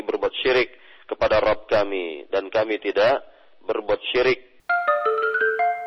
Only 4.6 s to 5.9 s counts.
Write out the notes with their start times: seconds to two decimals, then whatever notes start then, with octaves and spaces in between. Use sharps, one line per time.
4.69 F5 F6
4.88 D5 D#6
5.05 A4 E6
5.18 E6
5.23 A4 F6
5.34 F#6
5.41 A4 G6
5.59 F5